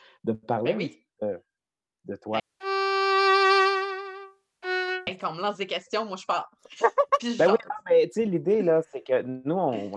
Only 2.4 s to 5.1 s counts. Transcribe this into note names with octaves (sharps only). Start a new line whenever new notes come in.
G4
F#4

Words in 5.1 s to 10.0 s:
Hey, quand on me lance des questions, moi, je pars. Puis je Ben oui, non, mais tu sais, l'idée, là, c'est que nous, on, on